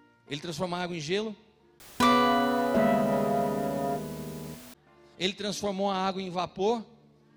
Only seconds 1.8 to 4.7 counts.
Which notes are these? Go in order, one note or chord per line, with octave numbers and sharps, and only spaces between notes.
C#3 B3 B4 D6
D#2 G3 G#3 E5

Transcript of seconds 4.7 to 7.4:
Ele transformou a água em vapor?